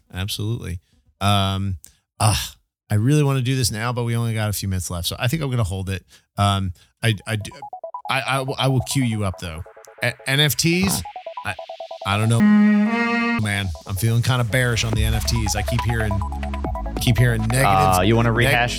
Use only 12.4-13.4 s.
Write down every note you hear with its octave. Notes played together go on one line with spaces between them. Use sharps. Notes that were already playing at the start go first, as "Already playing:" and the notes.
Already playing: G#3
A#3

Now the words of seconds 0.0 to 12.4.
absolutely. Um, ah, I really want to do this now, but we only got a few minutes left, so I think I'm going to hold it. Um, I, I, I, I, I will cue you up though. A- NFTs. I, I don't know,